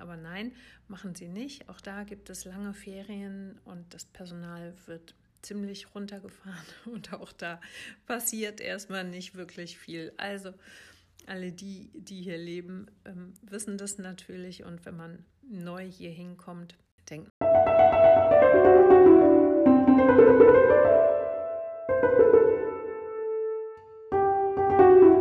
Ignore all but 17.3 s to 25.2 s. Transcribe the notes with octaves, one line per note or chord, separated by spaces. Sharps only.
E5
F#5
E5
F#5
E5
F#5
E5
D5
C5
F#4
F#4
G4
F#4
E4
D4
C4
C4
C5
B4
A4
B4
A4
B4
C5
D5
E5
C5
B4
A4
A4
G4
G4
G4
F#4
E4